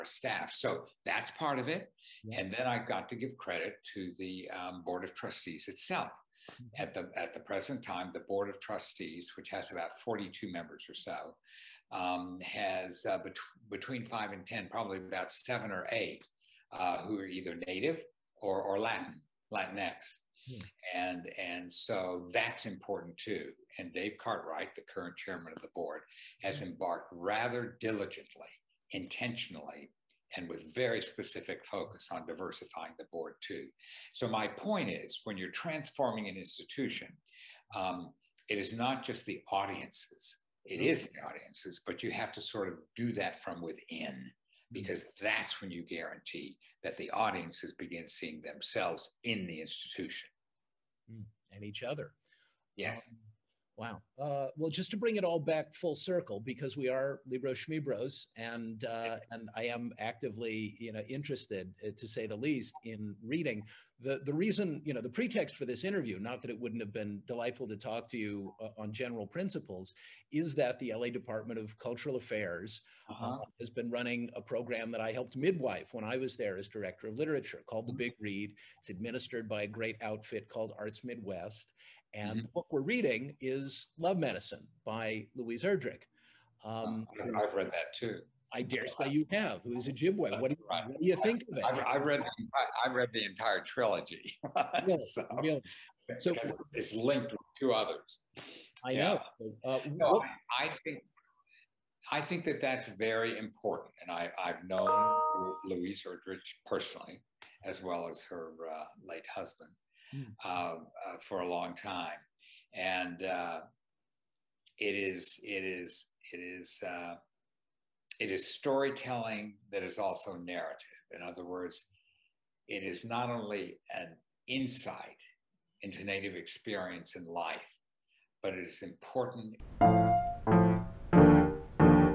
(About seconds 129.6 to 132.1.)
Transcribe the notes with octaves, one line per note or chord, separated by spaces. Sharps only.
A2 F3 F5
A2 F3
D#2 D3 F3
D#2 D3 F3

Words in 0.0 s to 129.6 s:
staff. So that's part of it. Yeah. And then I've got to give credit to the um, board of trustees itself at the, at the present time, the Board of Trustees, which has about 42 members or so, um, has uh, bet- between five and 10, probably about seven or eight, uh, who are either native or, or Latin, Latinx. Hmm. And, and so that's important too. And Dave Cartwright, the current chairman of the board, has hmm. embarked rather diligently, intentionally and with very specific focus on diversifying the board too. So my point is, when you're transforming an institution, um, it is not just the audiences. It mm-hmm. is the audiences, but you have to sort of do that from within mm-hmm. because that's when you guarantee that the audiences begin seeing themselves in the institution. Mm, and each other. Yes. Um, Wow. Uh, well, just to bring it all back full circle, because we are Libro Schmibros, and uh, and I am actively, you know, interested, uh, to say the least, in reading. The the reason, you know, the pretext for this interview, not that it wouldn't have been delightful to talk to you uh, on general principles, is that the LA Department of Cultural Affairs. Uh, has been running a program that I helped midwife when I was there as director of literature, called The mm-hmm. Big Read. It's administered by a great outfit called Arts Midwest and mm-hmm. the book we're reading is Love Medicine by Louise Erdrich. Um, I've read that too. I dare say you have. Who is Ojibwe? What do you, right. what do you think of it? I've, I've read. I read the entire trilogy. really? so, really? So it's linked with two others. I yeah. know. Uh, no, what, I think. I think that that's very important, and I, I've known Louise Erdrich personally, as well as her uh, late husband uh, uh, for a long time, and uh, it is it is it is uh, it is storytelling that is also narrative. In other words, it is not only an insight into Native experience in life, but it is important